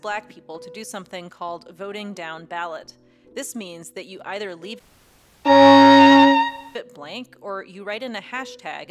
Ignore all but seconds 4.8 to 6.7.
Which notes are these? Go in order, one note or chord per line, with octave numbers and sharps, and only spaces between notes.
C#4 A#5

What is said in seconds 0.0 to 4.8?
black people to do something called voting down ballot. This means that you either leave